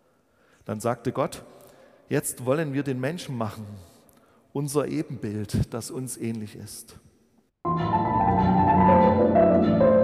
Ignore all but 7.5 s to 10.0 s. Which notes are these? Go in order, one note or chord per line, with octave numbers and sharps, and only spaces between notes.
E3 C6
A2 B5
A2 A5
B5
B1
G5
F#2 A5
A5
G1
G5
G1 A5
A5
F#2 B5
A3 C5
G2 B4
E4 D5
F#3 E5
A3 D5
A1
C5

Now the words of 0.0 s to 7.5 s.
dann sagte Gott, Jetzt wollen wir den Menschen machen, unser Ebenbild, das uns ähnlich ist.